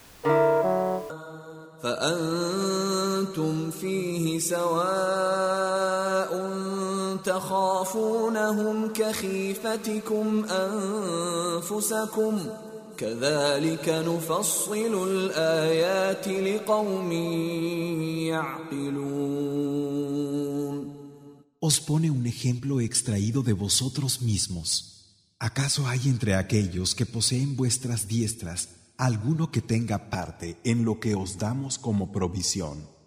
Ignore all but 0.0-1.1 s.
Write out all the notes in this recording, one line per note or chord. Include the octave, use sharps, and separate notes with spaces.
D3 E4 A#4
F#3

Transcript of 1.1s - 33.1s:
فأنتم فيه سواء تخافونهم كخيفتكم أنفسكم كذلك نفصل الآيات لقوم يعقلون Os pone un ejemplo extraído de vosotros mismos. ¿Acaso hay entre aquellos que poseen vuestras diestras alguno que tenga parte en lo que os damos como provisión,